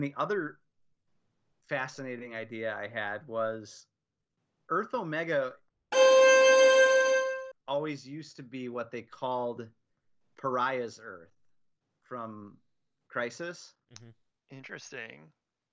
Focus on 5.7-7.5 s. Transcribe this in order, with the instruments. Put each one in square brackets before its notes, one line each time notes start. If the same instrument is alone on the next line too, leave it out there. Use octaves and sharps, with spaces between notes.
[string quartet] C5 G6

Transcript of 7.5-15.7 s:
always used to be what they called Pariah's Earth from Crisis. Interesting.